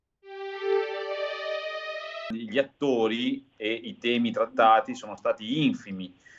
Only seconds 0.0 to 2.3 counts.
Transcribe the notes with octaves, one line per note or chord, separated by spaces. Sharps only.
G4
A4
D5
D#5
E5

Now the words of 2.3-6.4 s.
gli attori e i temi trattati sono stati infimi